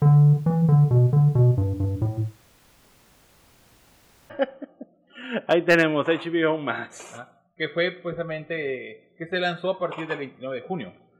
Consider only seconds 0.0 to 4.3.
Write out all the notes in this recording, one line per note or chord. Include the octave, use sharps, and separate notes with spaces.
D3
E3
D3
B2
D3
B2
G2
G2
A2